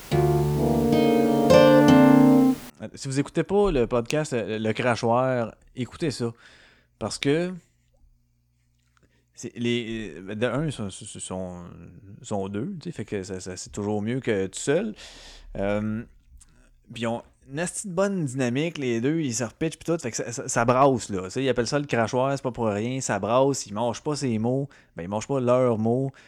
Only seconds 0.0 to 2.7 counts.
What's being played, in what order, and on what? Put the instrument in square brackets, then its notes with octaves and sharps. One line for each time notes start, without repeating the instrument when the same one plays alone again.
[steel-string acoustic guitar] D2 [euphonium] F4
[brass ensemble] D3 A#3 [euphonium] E3
[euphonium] C#3 [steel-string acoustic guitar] D#4
[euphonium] D4 [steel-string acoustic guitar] C5 D5
[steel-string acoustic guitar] C4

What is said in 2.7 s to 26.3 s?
si vous écoutez pas le podcast euh, Le Crachoir, écoutez ça. Parce que. les euh, de un, ils sont, sont, sont- deux, fait que ça, c'est toujours mieux que tout seul. Puis ont une asti de bonne dynamique, les deux, ils se repitchent pis tout, fait que ça, ça- brasse, là. Ils appellent ça le crachoir, c'est pas pour rien, ça brasse, ils mangent pas ses mots, ben ils mangent pas leurs mots.